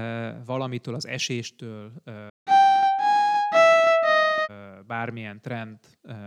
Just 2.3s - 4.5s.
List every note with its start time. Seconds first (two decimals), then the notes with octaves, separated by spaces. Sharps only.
2.49 G5
3.01 G#5
3.53 E5
4.04 D#5